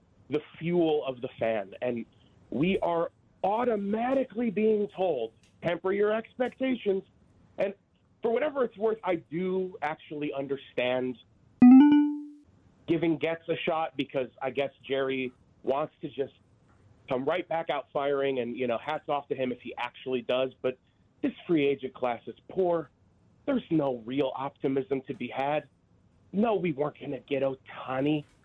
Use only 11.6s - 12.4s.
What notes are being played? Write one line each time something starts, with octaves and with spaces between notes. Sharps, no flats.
B3
C4
D4
D4